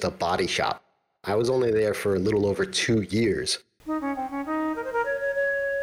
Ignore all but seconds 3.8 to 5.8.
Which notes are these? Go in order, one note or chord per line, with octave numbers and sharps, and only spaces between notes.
D#4
C#4
C4
C#4
D#4
A#4
C5
A#4
C#5
C#5
C#5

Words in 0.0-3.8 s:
a body shop. I was only there for a little over two years.